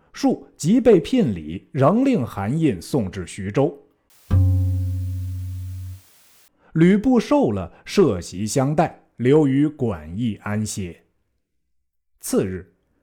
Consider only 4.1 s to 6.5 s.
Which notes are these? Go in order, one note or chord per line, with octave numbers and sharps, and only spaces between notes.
F#2 C4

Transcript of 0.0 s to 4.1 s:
术即被聘礼，仍令韩印送至徐州。